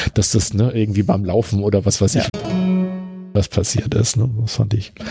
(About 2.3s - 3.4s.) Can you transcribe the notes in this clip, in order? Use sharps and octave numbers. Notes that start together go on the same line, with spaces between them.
G#3
A#2
E4
F#3